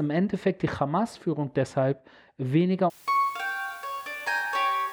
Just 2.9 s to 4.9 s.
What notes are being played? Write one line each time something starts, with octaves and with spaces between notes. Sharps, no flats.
C#6
F5 G5
C#5
D4
G5 G#5 A#5
G4 C#5